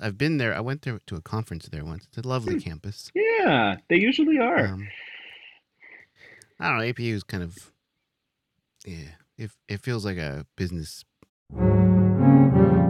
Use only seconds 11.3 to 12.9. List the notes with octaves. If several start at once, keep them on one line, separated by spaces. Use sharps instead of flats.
D2 G#2 F#3
C#3 G3 A#3 C4 C#4
F2 A#2 C#3 F3 G3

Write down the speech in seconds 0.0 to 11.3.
I've been there. I went there to a conference there once. It's a lovely hmm. campus. Yeah, they usually are. Um, I don't know. APU is kind of yeah. It it feels like a business